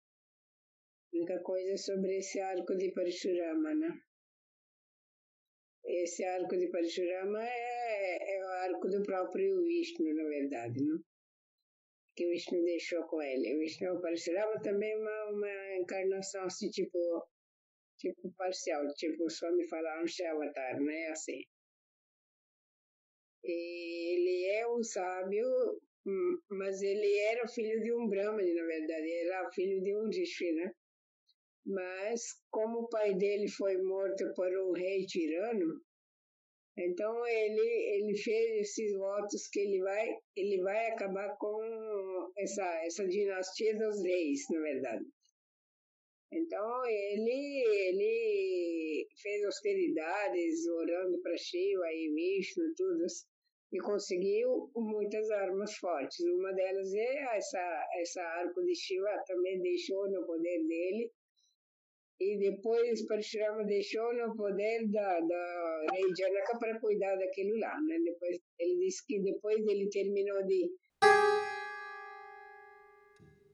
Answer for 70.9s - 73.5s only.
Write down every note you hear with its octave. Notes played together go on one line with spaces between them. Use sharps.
G4 G#4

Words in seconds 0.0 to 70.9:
única coisa sobre esse arco de Parashurama, né? Esse arco de Parashurama é, é o arco do próprio Vishnu, na verdade, né? Que Vishnu deixou com ele. Vishnu Parashurama também é uma, uma encarnação assim, tipo, tipo parcial, tipo só me falar um Avatar, né? Assim. E ele é um sábio, hum, mas ele era filho de um Brahmani, na verdade, era filho de um Rishi, né? Mas, como o pai dele foi morto por um rei tirano, então ele, ele fez esses votos que ele vai, ele vai acabar com essa, essa dinastia dos reis, na verdade. Então ele, ele fez austeridades, orando para Shiva e Vishnu, tudo, e conseguiu muitas armas fortes. Uma delas é essa, essa arco de Shiva, também deixou no poder dele e depois Parashurama deixou no poder da, da rei Janaka para cuidar daquilo lá, né? Depois ele disse que depois ele terminou de